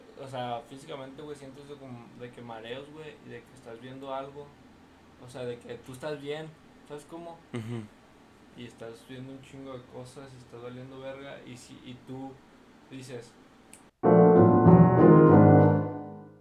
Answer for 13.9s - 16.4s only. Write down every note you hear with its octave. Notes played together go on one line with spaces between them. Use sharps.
A#2 F3 A3 D4 F#4
A2 F#3 B3 D4 F4
E2 B2 F#3
D#3 G#3 C4 F4 A#4
G#2 D#3 G#3 B3 D4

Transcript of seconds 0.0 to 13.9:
o sea, físicamente, güey, sientes de, como, de que mareos, güey, y de que estás viendo algo, o sea, de que tú estás bien, ¿sabes cómo? Ujú. Y estás viendo un chingo de cosas y estás valiendo verga y si y tú dices